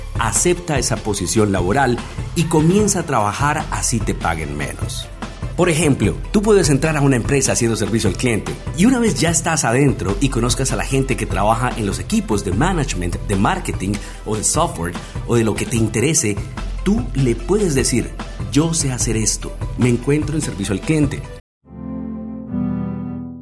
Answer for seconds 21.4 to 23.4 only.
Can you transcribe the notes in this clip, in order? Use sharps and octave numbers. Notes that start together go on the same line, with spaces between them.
D2 C3 F3 A3 C4
E2 B2 G3 B3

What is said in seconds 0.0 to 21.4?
acepta esa posición laboral y comienza a trabajar así te paguen menos. Por ejemplo, tú puedes entrar a una empresa haciendo servicio al cliente y una vez ya estás adentro y conozcas a la gente que trabaja en los equipos de management, de marketing o de software o de lo que te interese, tú le puedes decir, yo sé hacer esto, me encuentro en servicio al cliente